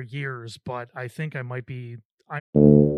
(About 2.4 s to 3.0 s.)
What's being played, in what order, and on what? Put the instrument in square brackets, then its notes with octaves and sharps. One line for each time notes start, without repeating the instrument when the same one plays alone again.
[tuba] D2